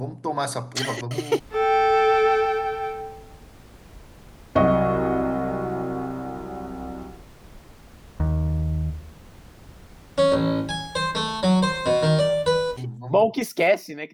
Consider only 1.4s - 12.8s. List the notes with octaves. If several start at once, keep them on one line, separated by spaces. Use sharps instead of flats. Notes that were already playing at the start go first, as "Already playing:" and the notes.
A4 G5
C2 F#3 F#4 D#5 C#6
D#2
C#4
A1
G#5
C5
A3
F#3
C5
B2
D#3
D5
B4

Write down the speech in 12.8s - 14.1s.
vamos... Bom que esquece, né, que